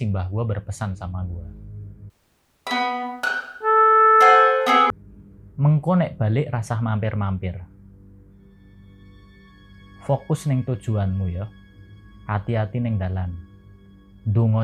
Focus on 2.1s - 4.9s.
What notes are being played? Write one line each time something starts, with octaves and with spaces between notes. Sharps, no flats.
B3 B5
F#6 G6
A4
C5 F#5 G#5
B3 C4 G#4